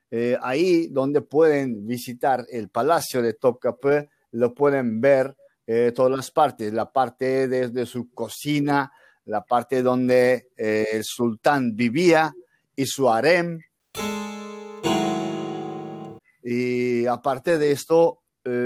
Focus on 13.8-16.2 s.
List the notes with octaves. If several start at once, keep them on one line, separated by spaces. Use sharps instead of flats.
G#3 A4 D5
A2 D#3 F#3 G#3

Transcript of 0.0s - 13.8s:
eh, ahí donde pueden visitar el palacio de Topkapi, lo pueden ver eh, todas las partes, la parte desde su cocina, la parte donde el sultán vivía y su harem.